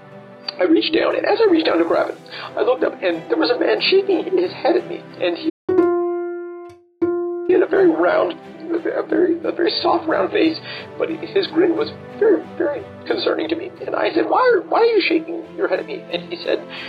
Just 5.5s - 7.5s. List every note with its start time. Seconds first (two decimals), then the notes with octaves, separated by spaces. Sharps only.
5.69 F#4
5.78 F4
7.02 F4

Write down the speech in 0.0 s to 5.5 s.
I reached down, and as I reached down to grab it, I looked up, and there was a man shaking his head at me, and he